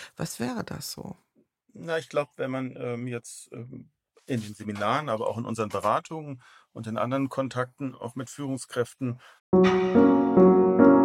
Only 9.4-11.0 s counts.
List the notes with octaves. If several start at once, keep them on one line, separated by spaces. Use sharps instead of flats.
F#3
A#3 C#4
F#3
A#3 C#4